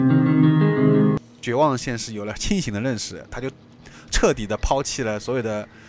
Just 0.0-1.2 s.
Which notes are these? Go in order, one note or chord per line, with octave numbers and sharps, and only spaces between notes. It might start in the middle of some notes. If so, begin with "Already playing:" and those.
Already playing: C3
D#3
D#3
D#3
G#3
C3
D#3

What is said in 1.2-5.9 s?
绝望的现实有了清醒的认识，他就彻底的抛弃了所有的